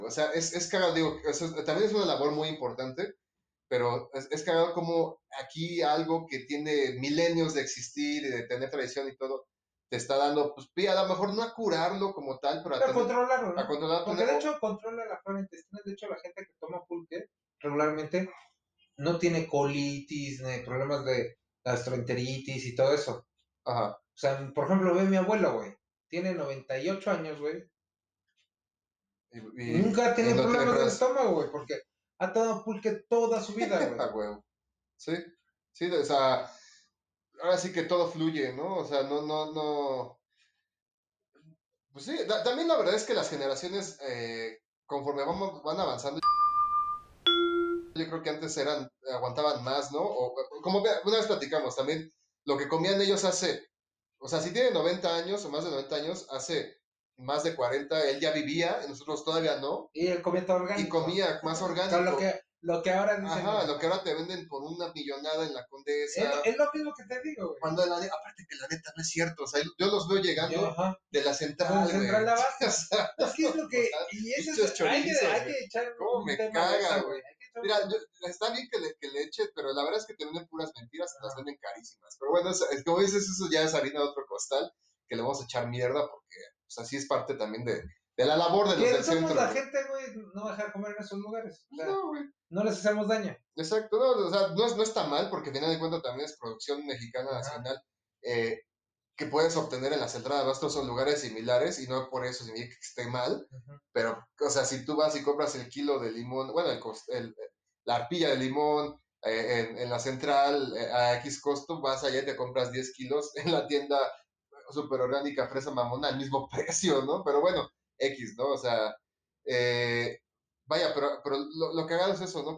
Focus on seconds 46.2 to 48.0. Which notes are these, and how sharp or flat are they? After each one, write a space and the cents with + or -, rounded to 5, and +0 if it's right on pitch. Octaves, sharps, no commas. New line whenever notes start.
D6 +30
F4 -25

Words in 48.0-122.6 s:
yo creo que antes eran, aguantaban más, ¿no? O, como una vez platicamos también, lo que comían ellos hace, o sea, si tiene 90 años o más de 90 años, hace más de 40, él ya vivía, y nosotros todavía no, Y él comía todo y orgánico. comía más orgánico. sea, lo que, lo que ahora dicen. Ajá, lo que ahora te venden por una millonada en la condesa. es, es lo mismo que te digo, güey. Cuando la, aparte que la neta no es cierto, o sea, yo los veo llegando Ajá. de la central, central de abasto. O sea, Es que es lo que. Y eso es. Hay que, hay que echar Cómo me caga, güey. Mira, yo- está bien que le, que le eche, pero la verdad es que te venden puras mentiras, te las venden carísimas. Pero bueno, es- como dices, eso ya es harina de otro costal, que le vamos a echar mierda, porque pues, así es parte también de, de la labor de los del somos centro. la gente, güey, no dejar comer en esos lugares. O sea, No, güey. no les hacemos daño. Exacto, no, o sea, no, es- no está mal, porque final de cuentas también es producción mexicana nacional, eh, que puedes obtener en la central de abastos son lugares similares, y no por eso significa que esté mal, pero, o sea, si tú vas y compras el kilo de limón, bueno, el, el- la arpilla de limón eh, en, en la central eh, a X costo, vas allá y te compras 10 kilos en la tienda super orgánica fresa mamona al mismo precio, ¿no? Pero bueno, X, ¿no? O sea, eh, vaya, pero, pero lo, lo cagado es eso, ¿no?